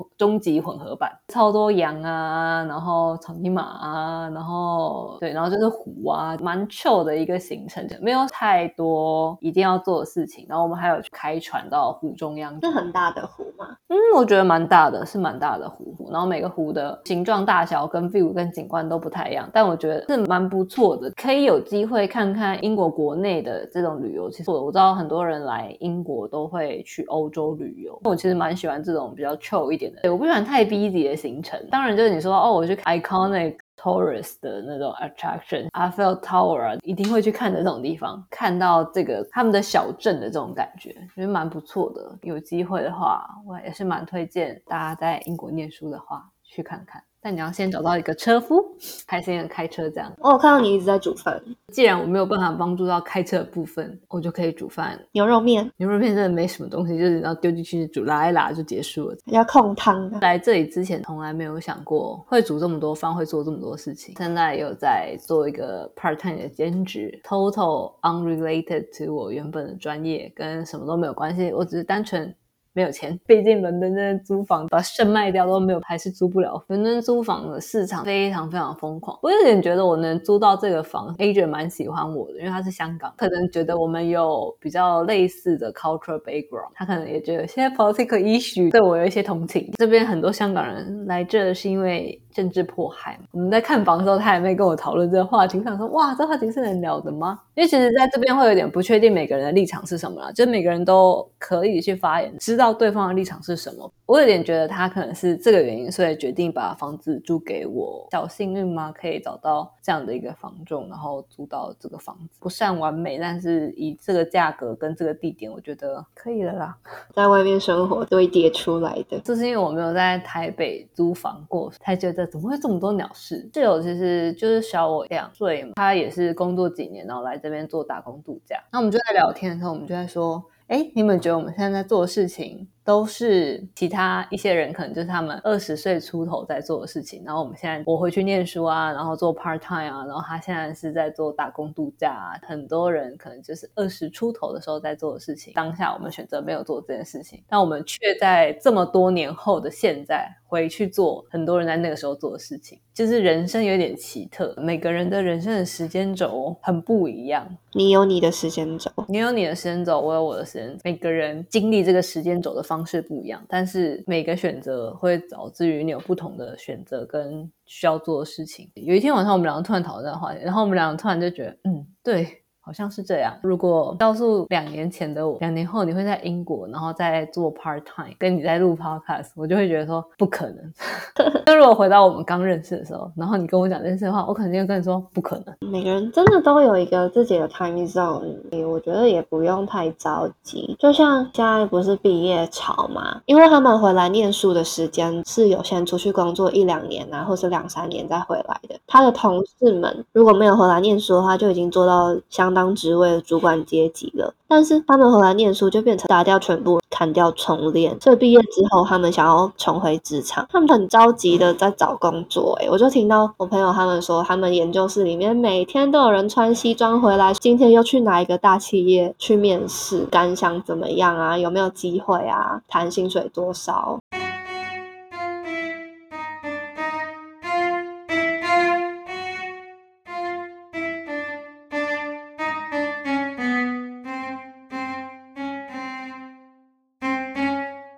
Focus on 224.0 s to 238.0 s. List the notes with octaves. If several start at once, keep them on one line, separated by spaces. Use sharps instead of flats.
F#4
F#4
F4
E4
D#4
D4
D#4
F4
E4
F4
F#4
F4
E4
D4
D4
D#4
D4
C#4
B3
C4
C4
C#4
C4
C4
C#4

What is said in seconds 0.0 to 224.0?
终极混合版，超多羊啊，然后草泥马啊，然后对，然后就是湖啊，蛮 chill 的一个行程，没有太多一定要做的事情。然后我们还有。开船到湖中央，是很大的湖吗？嗯，我觉得蛮大的，是蛮大的湖。然后每个湖的形状、大小跟 view 跟景观都不太一样，但我觉得是蛮不错的，可以有机会看看英国国内的这种旅游。其实我我知道很多人来英国都会去欧洲旅游，我其实蛮喜欢这种比较 chill 一点的，我不喜欢太 busy 的行程。当然就是你说哦，我去 iconic。Tourist 的那种 attraction，Eiffel Tower 一定会去看的这种地方，看到这个他们的小镇的这种感觉，觉得蛮不错的。有机会的话，我也是蛮推荐大家在英国念书的话去看看。但你要先找到一个车夫，开心的开车这样。我看到你一直在煮饭，既然我没有办法帮助到开车的部分，我就可以煮饭。牛肉面，牛肉面真的没什么东西，就是然后丢进去煮，拉一拉就结束了。要控汤。来这里之前从来没有想过会煮这么多饭，会做这么多事情。现在有在做一个 part time 的兼职，total unrelated to 我原本的专业，跟什么都没有关系。我只是单纯。没有钱，毕竟伦敦的租房把肾卖掉都没有，还是租不了。伦敦租房的市场非常非常疯狂，我有点觉得我能租到这个房，agent 蛮喜欢我的，因为他是香港，可能觉得我们有比较类似的 cultural background，他可能也觉得现在 political issue 对我有一些同情。这边很多香港人来这是因为。政治迫害，我们在看房的时候，他也没跟我讨论这个话题。我想说，哇，这话题是能聊的吗？因为其实在这边会有点不确定每个人的立场是什么啦，就每个人都可以去发言，知道对方的立场是什么。我有点觉得他可能是这个原因，所以决定把房子租给我。小幸运吗？可以找到这样的一个房仲，然后租到这个房子，不算完美，但是以这个价格跟这个地点，我觉得可以了啦。在外面生活堆叠出来的，这是因为我没有在台北租房过，才觉得。怎么会这么多鸟事？室友其实就是小我两岁嘛，他也是工作几年，然后来这边做打工度假。那我们就在聊天的时候，我们就在说：哎，你们觉得我们现在在做的事情？都是其他一些人，可能就是他们二十岁出头在做的事情。然后我们现在我回去念书啊，然后做 part time 啊，然后他现在是在做打工度假。啊。很多人可能就是二十出头的时候在做的事情。当下我们选择没有做这件事情，但我们却在这么多年后的现在回去做很多人在那个时候做的事情。就是人生有点奇特，每个人的人生的时间轴很不一样。你有你的时间轴，你有你的时间轴，我有我的时间。每个人经历这个时间轴的方式不一样，但是每个选择会导致于你有不同的选择跟需要做的事情。有一天晚上，我们两个突然讨论这个话题，然后我们两个突然就觉得，嗯，对。好像是这样。如果告诉两年前的我，两年后你会在英国，然后再做 part time，跟你在录 podcast，我就会觉得说不可能。那如果回到我们刚认识的时候，然后你跟我讲这件事的话，我肯定会跟你说不可能。每个人真的都有一个自己的 time zone，我觉得也不用太着急。就像现在不是毕业潮嘛，因为他们回来念书的时间是有些人出去工作一两年啊，或是两三年再回来的。他的同事们如果没有回来念书的话，就已经做到相。当职位的主管阶级了，但是他们回来念书就变成打掉全部。砍掉重练，所以毕业之后他们想要重回职场，他们很着急的在找工作。哎，我就听到我朋友他们说，他们研究室里面每天都有人穿西装回来，今天又去哪一个大企业去面试，感想怎么样啊？有没有机会啊？谈薪水多少？